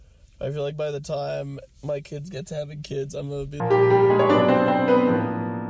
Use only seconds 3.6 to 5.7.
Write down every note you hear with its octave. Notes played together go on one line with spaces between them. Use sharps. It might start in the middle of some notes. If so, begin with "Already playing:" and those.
Already playing: A#2 F3 A#3
G3 G4
G3 G4
G#3 G#4
C#5
B2 F#3 B3 D4 D5
C4 C5
C4 C5
B3 B4
A2 F3 A#3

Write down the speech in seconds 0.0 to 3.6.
I feel like by the time my kids get to having kids, I'm gonna be